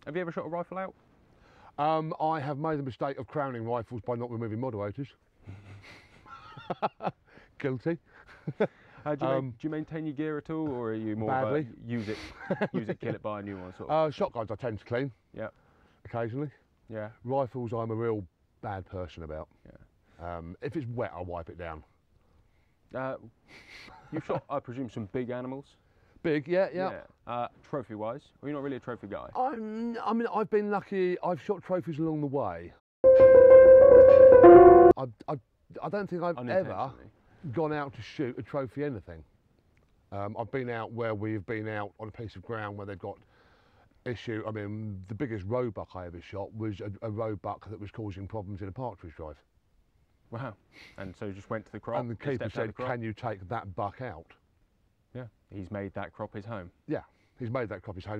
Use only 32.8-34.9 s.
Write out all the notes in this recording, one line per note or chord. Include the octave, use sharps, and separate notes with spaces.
C5
C5
B4
C5
C5
C#5
B4
C5
C#5
C5
B4
F4
F#4
F#4